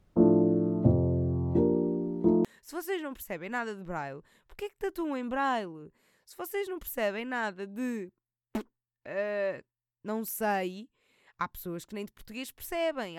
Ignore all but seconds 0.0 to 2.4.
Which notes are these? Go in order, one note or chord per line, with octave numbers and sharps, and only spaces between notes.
A2 F3 A3 D4
F2 C3 F3
F3 A#3 D4 G4 A#4
F3 A3 D#4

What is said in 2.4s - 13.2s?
Se vocês não percebem nada de braille, porquê é que tatuam em braille? Se vocês não percebem nada de. Uh, não sei. Há pessoas que nem de português percebem.